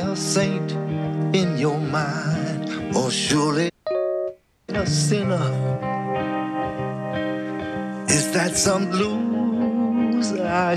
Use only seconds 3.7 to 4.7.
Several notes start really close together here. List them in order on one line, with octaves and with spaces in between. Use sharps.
D#5 F#4 C#5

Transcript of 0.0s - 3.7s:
a saint in your mind, or surely